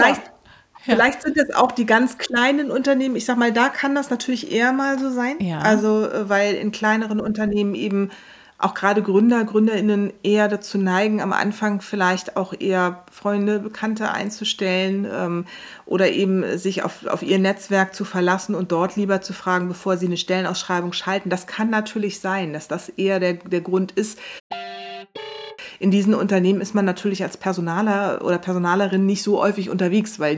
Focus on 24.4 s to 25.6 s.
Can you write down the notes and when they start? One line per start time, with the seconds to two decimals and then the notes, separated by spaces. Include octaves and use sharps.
24.51 G3 F5
25.16 G#4 A4 C#5 D5